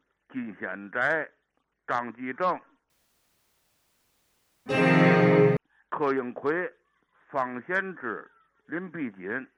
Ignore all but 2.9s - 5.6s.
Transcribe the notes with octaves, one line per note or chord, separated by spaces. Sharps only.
C3 D#3 F3 C4 G#4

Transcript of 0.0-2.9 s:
金显宅、张继正、